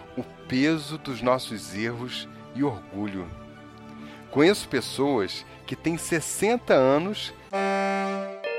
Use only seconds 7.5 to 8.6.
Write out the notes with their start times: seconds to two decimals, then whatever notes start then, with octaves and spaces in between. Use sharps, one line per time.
7.53 G3 D5 E5
8.44 A#4 D5